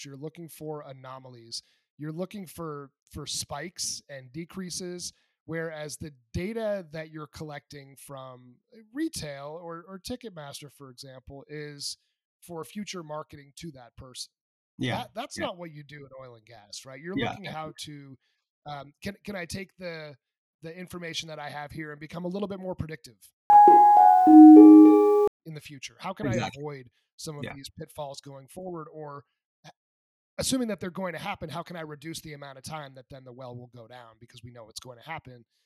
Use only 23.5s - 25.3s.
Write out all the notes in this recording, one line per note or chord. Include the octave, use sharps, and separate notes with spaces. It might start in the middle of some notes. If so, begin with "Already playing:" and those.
Already playing: G#5
F#4
F#5
D#4
G#4
G#4